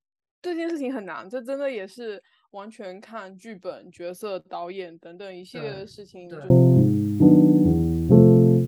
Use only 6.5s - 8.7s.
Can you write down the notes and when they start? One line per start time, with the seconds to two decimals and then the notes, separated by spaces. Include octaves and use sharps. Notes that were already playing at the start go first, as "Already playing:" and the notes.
Already playing: C3 F3
6.76 G#2
7.20 D#3 F#3 B3 D4
7.65 E2
8.09 C3 F3 A3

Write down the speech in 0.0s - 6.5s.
这件事情很难，这真的也是完全看剧本、角色、导演等等一系列的事情就。